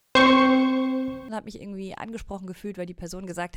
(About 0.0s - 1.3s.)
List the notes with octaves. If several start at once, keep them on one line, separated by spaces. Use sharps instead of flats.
C4 C5 C#6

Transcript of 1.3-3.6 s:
und habe mich irgendwie angesprochen gefühlt, weil die Person gesagt